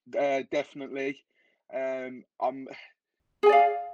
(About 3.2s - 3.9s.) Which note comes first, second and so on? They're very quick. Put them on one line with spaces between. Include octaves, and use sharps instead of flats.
G#4 G#5 D5 F5